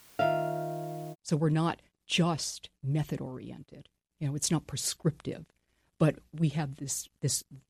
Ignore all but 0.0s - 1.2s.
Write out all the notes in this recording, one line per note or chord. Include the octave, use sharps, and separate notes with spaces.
D#3 F4 E5 F5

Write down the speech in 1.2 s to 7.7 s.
So we're not just method oriented. You know, it's not prescriptive, but we have this this